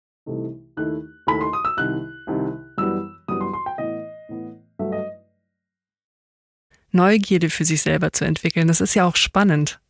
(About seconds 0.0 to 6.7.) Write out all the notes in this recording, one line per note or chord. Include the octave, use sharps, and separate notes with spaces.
C2 C3 E3 A3 D#4
D#2 D#3 A3 E4 F#6
D#2 D#3 A3 E4 B5
C6
D#6
E6
C2 C3 D#3 F#6
C2 C3 D#3
F#2 E3 G3 B3 E6
F#2 E3 G3 B3 D#6
C6
C6
G5
A2 E3 B3 D#5
A2 E3 B3
G2 F#3 A3 E5
D#5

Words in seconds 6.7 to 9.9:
Neugierde für sich selber zu entwickeln. Das ist ja auch spannend.